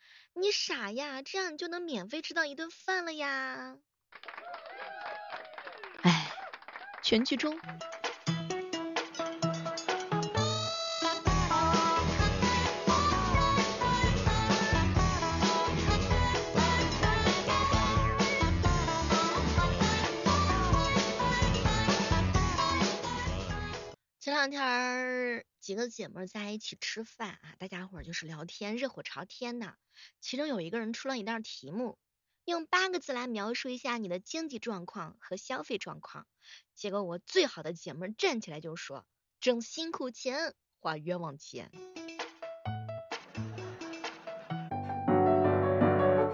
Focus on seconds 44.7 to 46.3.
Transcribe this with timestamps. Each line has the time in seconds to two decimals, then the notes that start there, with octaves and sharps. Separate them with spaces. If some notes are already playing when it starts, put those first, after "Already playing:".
44.71 G1 G5
44.89 G5
45.08 G2 D3 F#3 F#5
45.26 E5
45.44 G1 D5
45.63 C#5
45.81 G2 D3 F#3 D5
45.99 C#5
46.18 A4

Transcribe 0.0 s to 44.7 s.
你傻呀，这样你就能免费吃到一顿饭了呀！哎，全剧终。两天几个姐妹在一起吃饭啊，大家伙儿就是聊天，热火朝天的。其中有一个人出了一道题目，用八个字来描述一下你的经济状况和消费状况。结果我最好的姐妹站起来就说：挣辛苦钱，花冤枉钱。